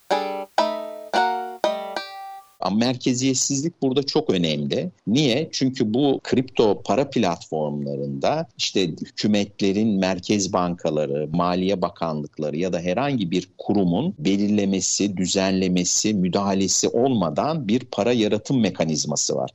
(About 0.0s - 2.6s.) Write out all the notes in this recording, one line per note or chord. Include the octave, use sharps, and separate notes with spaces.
G3 D4 G#4 A4
A3 D#4 E5 B5
A#3 D4 F#4 A#4 F#5
G3 A3 D#5
G4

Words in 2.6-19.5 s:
Ama merkeziyetsizlik burada çok önemli. Niye? Çünkü bu kripto para platformlarında işte hükümetlerin merkez bankaları, maliye bakanlıkları ya da herhangi bir kurumun belirlemesi, düzenlemesi, müdahalesi olmadan bir para yaratım yaratım mekanizması var.